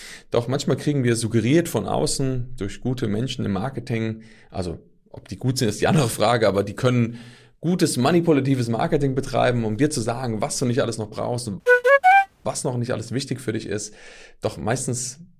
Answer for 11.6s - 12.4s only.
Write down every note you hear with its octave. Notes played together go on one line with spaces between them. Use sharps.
B4
B4
C#5
F#5
G5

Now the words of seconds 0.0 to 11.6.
Doch manchmal kriegen wir suggeriert von außen durch gute Menschen im Marketing, also ob die gut sind, ist die andere Frage, aber die können gutes manipulatives Marketing betreiben, um dir zu sagen, was du nicht alles noch brauchst und